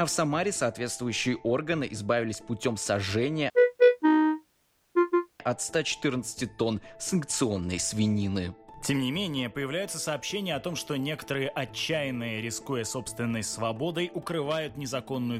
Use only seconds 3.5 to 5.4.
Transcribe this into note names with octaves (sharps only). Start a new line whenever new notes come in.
B4
B4
D#4
F4
F4